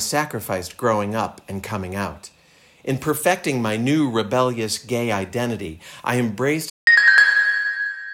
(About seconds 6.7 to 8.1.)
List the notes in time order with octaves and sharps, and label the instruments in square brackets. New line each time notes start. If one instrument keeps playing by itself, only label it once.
[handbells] A#6
G#6
G6
G#6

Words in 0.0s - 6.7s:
sacrificed growing up and coming out. In perfecting my new rebellious gay identity, I embraced